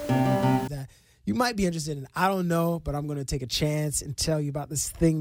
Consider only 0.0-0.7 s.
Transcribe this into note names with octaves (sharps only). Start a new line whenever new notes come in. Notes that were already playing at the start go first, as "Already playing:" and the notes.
Already playing: D4
C3
G3
C3